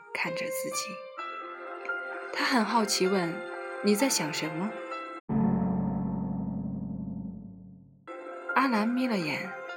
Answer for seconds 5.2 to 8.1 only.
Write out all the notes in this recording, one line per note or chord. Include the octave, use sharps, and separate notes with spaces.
G#1 C#3 F#3 A3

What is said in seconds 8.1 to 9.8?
阿兰眯了眼，